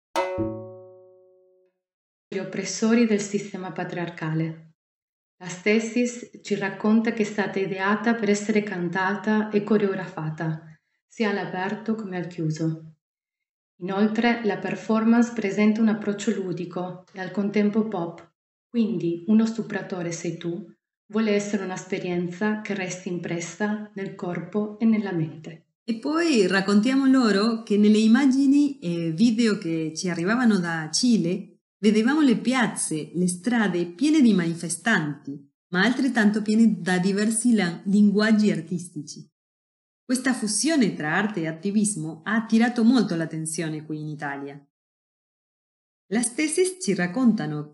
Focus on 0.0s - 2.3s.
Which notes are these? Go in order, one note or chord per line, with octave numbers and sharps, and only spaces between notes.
F#3
A2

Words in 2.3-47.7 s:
gli oppressori del sistema patriarcale. La Stesis ci racconta che è stata ideata per essere cantata e coreografata, sia all'aperto come al chiuso. Inoltre la performance presenta un approccio ludico e al contempo pop, quindi uno stupratore sei tu vuole essere un'esperienza che resti impressa nel corpo e nella mente. E poi raccontiamo loro che nelle immagini e video che ci arrivavano da Cile vedevamo le piazze, le strade piene di manifestanti, ma altrettanto piene da diversi linguaggi artistici. Questa fusione tra arte e attivismo ha attirato molto l'attenzione qui in Italia. Le stesse ci raccontano